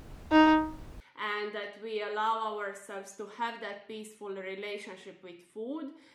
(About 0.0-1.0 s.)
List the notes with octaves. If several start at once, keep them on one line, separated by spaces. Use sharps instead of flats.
D#4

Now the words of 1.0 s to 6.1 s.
and that we allow ourselves to have that peaceful relationship with food.